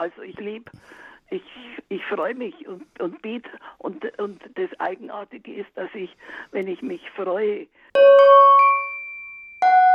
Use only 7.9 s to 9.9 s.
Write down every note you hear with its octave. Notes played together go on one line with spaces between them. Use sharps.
C#5
C#6
D7
F#5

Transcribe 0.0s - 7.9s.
Also ich lebe, ich, ich freue mich und, und bete. Und, und das Eigenartige ist, dass ich, wenn ich mich freue,